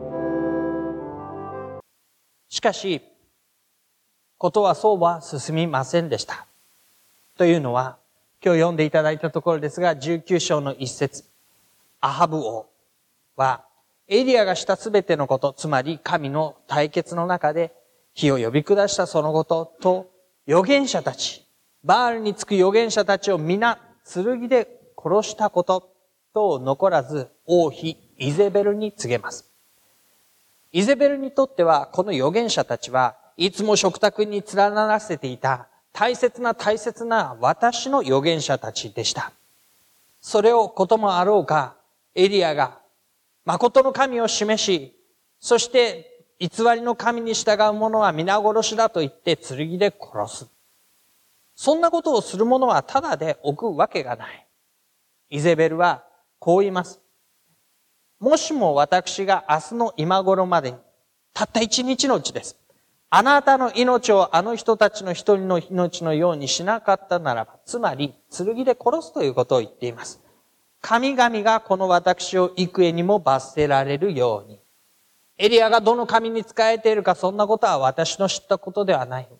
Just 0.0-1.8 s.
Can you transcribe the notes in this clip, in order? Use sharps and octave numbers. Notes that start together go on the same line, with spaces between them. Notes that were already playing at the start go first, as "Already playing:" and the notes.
Already playing: D2 C3
E3 E4
G2 D3 D4
G3 G4
E4
G3 G4
C4 C5